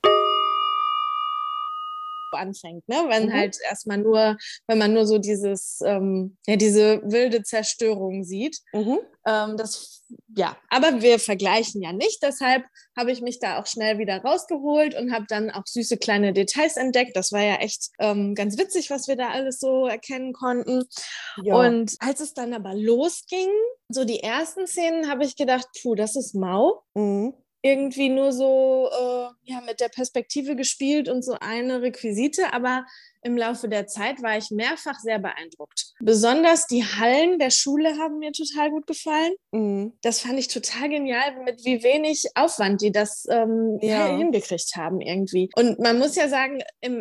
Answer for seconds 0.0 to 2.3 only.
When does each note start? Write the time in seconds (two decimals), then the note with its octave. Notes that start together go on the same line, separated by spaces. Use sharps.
0.04 F#4 G#4 D#5 D6 D#6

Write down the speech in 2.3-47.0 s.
anfängt, ne? Wenn mhm. halt erstmal nur, wenn man nur so dieses, ähm, ja, diese wilde Zerstörung sieht. Mhm. Ähm, das, ja, aber wir vergleichen ja nicht. Deshalb habe ich mich da auch schnell wieder rausgeholt und habe dann auch süße kleine Details entdeckt. Das war ja echt ähm, ganz witzig, was wir da alles so erkennen konnten. Ja. Und als es dann aber losging, so die ersten Szenen, habe ich gedacht, puh, das ist mau. Mhm irgendwie nur so äh, ja, mit der Perspektive gespielt und so eine Requisite, aber im Laufe der Zeit war ich mehrfach sehr beeindruckt. Besonders die Hallen der Schule haben mir total gut gefallen. Mhm. Das fand ich total genial, mit wie wenig Aufwand die das ähm, ja. hingekriegt haben irgendwie. Und man muss ja sagen, im